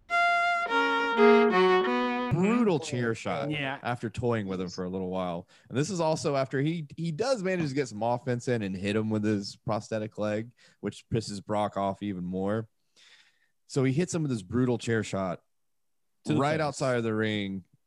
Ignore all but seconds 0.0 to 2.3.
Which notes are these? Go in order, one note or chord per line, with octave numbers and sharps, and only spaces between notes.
F5
C#4 A#4
A#3 G#4
F#3 F#4
B3